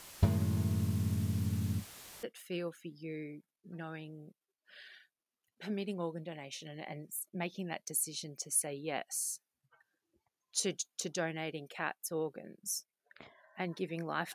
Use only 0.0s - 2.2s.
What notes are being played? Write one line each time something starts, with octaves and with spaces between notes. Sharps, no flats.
F#2 A2 D#3 G#3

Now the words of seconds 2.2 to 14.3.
it feel for you knowing permitting organ donation and, and making that decision to say yes to to donating cats' organs and giving life